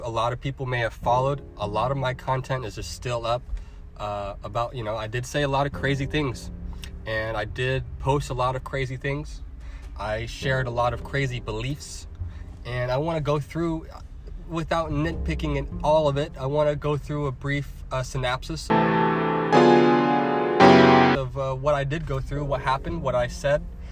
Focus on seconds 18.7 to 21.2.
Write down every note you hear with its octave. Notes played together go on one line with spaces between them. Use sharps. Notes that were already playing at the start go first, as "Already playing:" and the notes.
Already playing: D2 C3 E3 A3 A4 A5
D3 F#3 B3 D4 F4 G#4 G#5
F#2 C#3 F#3 B3 E4 G4 G5